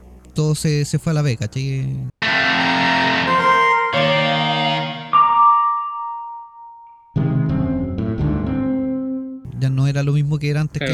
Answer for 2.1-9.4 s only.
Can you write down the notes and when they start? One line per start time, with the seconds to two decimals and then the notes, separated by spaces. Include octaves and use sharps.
2.23 F2 A3
2.59 A#5
3.27 C5
3.39 A#4 C6
3.93 D#3 A#3 C#5 D5 F5
5.13 A#5 D6
7.16 C3 D#3 G#3
7.49 E1 F#2 C4
7.98 A2
8.18 G1 D2 G#2 D3
8.46 C4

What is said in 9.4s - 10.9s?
Ya no era lo mismo que era antes, Claro.